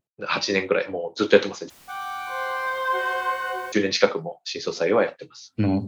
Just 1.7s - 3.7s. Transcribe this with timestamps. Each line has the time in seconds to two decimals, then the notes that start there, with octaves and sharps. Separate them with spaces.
1.88 F#5 G5 D6
2.29 C5
2.93 F#4 F#5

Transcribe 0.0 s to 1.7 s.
う8年ぐらい、もうずっとやってますね。